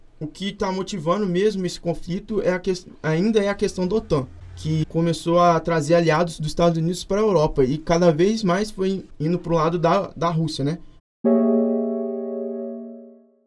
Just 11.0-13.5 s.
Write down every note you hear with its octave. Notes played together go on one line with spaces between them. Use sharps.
A#3 G4 G#4 C#5 D#5 E5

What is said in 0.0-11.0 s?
o que está motivando mesmo esse conflito é a que, ainda é a questão da OTAN que começou a trazer aliados dos Estados Unidos para a Europa e cada vez mais foi indo para o lado da, da Rússia, né?